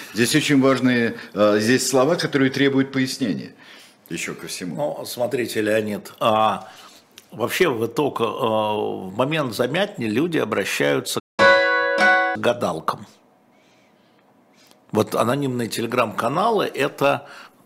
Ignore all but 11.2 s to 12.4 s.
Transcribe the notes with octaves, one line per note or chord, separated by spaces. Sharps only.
E4 B4 C#5 F#5
E4 B4 F#5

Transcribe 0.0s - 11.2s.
Здесь очень важные э, здесь слова, которые требуют пояснения. Еще ко всему. Ну, смотрите, Леонид, а, вообще в итог, а, в момент замятни люди обращаются